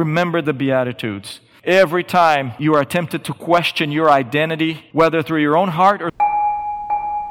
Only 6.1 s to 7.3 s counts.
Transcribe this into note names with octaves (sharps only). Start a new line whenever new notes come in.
G#5
G#5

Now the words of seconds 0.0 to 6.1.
Remember the Beatitudes. Every time you are tempted to question your identity, whether through your own heart or